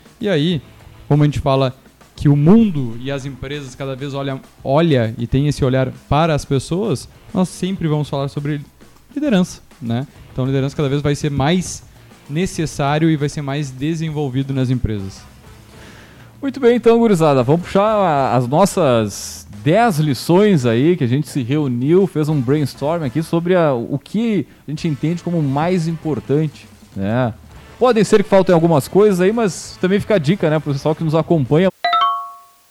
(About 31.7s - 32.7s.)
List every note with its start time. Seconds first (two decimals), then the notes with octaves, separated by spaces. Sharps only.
31.84 F5
31.93 E6
32.01 C#6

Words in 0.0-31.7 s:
E aí, como a gente fala que o mundo e as empresas cada vez olham, olha e tem esse olhar para as pessoas, nós sempre vamos falar sobre liderança, né? Então, liderança cada vez vai ser mais necessário e vai ser mais desenvolvido nas empresas. Muito bem, então, gurizada, vamos puxar as nossas 10 lições aí que a gente se reuniu, fez um brainstorm aqui sobre a, o que a gente entende como mais importante, né? Podem ser que faltem algumas coisas aí, mas também fica a dica, né, pro pessoal que nos acompanha.